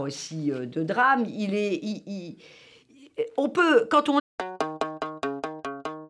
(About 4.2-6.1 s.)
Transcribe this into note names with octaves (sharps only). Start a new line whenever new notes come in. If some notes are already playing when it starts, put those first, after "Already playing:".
F#3
D#3
D#3
D#3
C#3
D#3
C#3
D#3